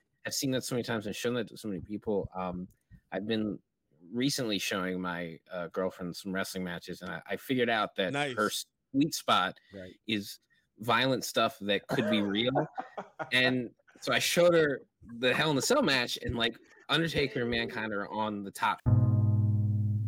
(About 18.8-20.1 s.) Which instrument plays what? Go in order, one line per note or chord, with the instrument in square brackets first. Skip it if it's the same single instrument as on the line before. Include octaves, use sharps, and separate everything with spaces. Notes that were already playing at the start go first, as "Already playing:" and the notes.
[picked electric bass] G#2 B2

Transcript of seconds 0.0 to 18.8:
I've seen that so many times and shown that to so many people. Um, I've been recently showing my uh, girlfriend some wrestling matches, and I, I figured out that Nice. her sweet spot Right. is violent stuff that could be real. and so I showed her the Hell in the Cell match, and like Undertaker and Mankind are on the top.